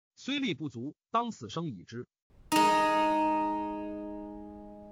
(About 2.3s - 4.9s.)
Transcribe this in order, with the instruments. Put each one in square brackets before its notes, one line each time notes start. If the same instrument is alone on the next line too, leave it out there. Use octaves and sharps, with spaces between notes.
[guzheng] G#3 D#4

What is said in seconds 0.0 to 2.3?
虽力不足，当死生已之。”